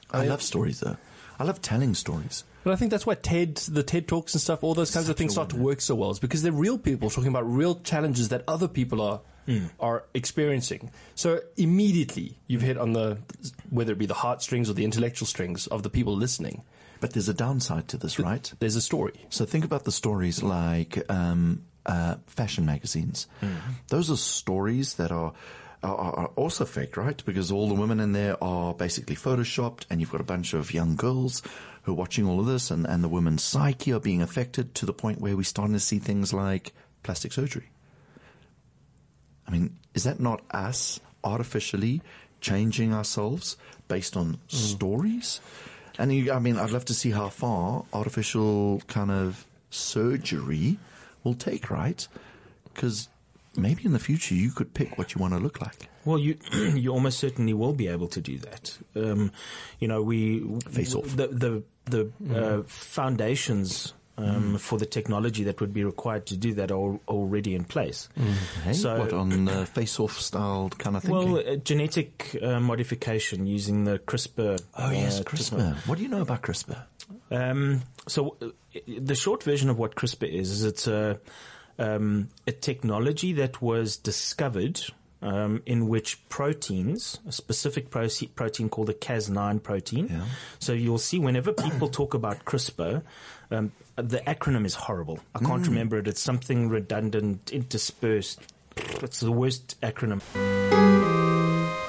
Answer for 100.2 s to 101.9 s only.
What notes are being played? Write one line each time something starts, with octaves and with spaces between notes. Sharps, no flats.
G2 B3 B4
G3 G4 G#4
E3 C5 D#5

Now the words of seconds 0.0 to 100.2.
I love stories though. I love telling stories. But I think that's why TED, the TED talks and stuff, all those kinds of things start to work so well. Is because they're real people talking about real challenges that other people are are experiencing. So immediately you've hit on the whether it be the heartstrings or the intellectual strings of the people listening. But there's a downside to this, right? There's a story. So think about the stories like um, uh, fashion magazines. Those are stories that are, are are also fake, right? Because all the women in there are basically photoshopped, and you've got a bunch of young girls who are watching all of this, and, and the women's psyche are being affected to the point where we're starting to see things like plastic surgery. I mean, is that not us artificially changing ourselves based on mm. stories? And you, I mean, I'd love to see how far artificial kind of surgery will take, right? Because maybe in the future you could pick what you want to look like. Well, you you almost certainly will be able to do that. Um, you know, we Face off. the the the uh, foundations. Um, For the technology that would be required to do that are already in place. Hey, So- what on uh, face-off styled kind of thinking? Well, uh, genetic uh, modification using the CRISPR. oh yes, uh, CRISPR. What do you know about CRISPR? Um, so uh, the short version of what CRISPR is is it's a um, a technology that was discovered um, in which proteins, a specific proce- protein called the Cas9 protein. Yeah. So you'll see whenever people talk about CRISPR, um, the acronym is horrible. I Mm. can't remember it. It's something redundant, interspersed. It's the worst acronym.